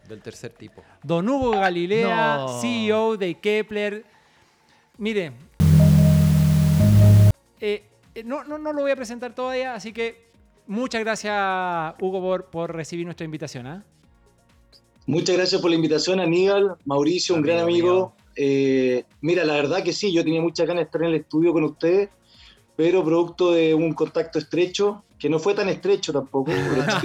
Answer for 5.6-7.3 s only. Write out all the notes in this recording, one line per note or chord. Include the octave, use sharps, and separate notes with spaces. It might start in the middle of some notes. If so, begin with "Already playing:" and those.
Already playing: F2 D#3 G3
D#5
A#1 G#2 F3 G#3 D#5
D#5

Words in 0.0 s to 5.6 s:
Del tercer tipo. Don Hugo Galilea, No. CEO de Kepler. Mire,